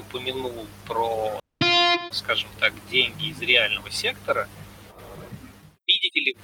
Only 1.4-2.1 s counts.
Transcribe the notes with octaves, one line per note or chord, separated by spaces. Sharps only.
F4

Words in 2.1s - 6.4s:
скажем так, деньги из реального сектора. Видите ли